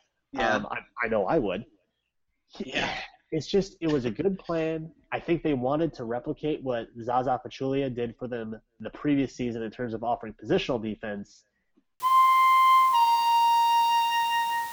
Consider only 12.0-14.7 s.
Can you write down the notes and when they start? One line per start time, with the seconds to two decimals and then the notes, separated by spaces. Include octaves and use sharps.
12.04 C6
12.94 A#5